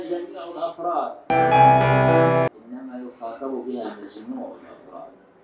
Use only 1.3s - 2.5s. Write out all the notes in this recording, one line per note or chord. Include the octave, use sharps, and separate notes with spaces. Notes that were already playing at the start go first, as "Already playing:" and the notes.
Already playing: C2 C3 E3 G5
C2 G#5
C2
E3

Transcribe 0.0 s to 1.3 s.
جميع الأفراد